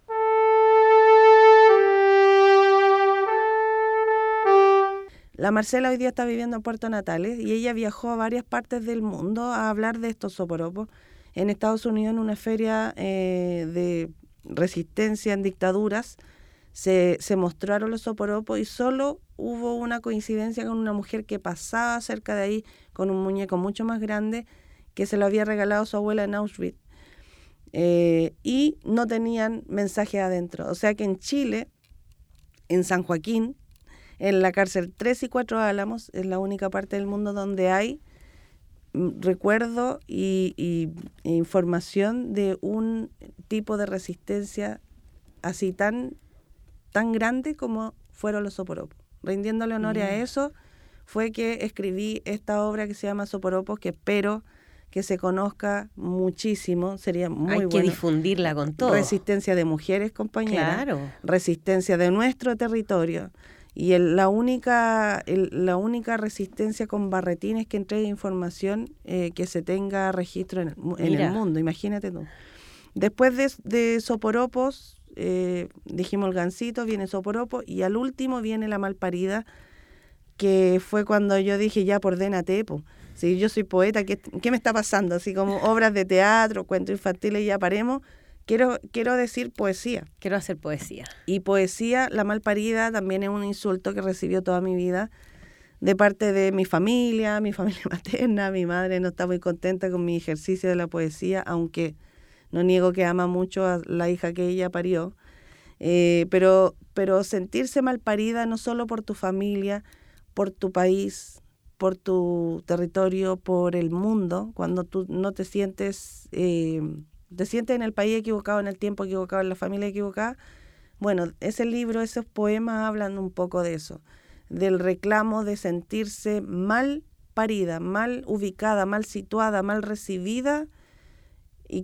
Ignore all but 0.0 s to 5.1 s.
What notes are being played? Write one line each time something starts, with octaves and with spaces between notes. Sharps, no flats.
A4
G4
A4
A4
G4